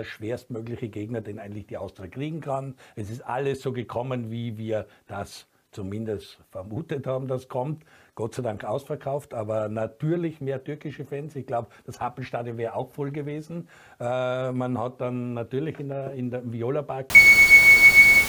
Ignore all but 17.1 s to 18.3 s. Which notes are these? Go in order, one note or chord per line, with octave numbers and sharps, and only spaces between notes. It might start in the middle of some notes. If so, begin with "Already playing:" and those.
C#7